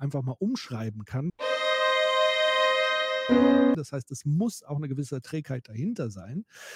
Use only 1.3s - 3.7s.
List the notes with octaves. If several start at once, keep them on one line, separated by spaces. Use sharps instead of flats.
C5 D#5
B3 C#4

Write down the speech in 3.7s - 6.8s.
Das heißt, es muss auch eine gewisse Trägheit dahinter sein.